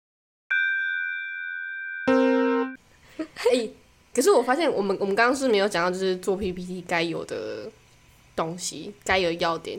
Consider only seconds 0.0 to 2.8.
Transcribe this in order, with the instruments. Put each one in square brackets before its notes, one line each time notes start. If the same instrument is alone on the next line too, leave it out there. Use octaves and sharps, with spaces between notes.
[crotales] F#6 G6 D7
[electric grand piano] C4 [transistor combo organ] A#4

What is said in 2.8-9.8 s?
哎、可是我发现我们我们刚刚是没有讲到，就是做 PPT 该有的 东西，该有要点。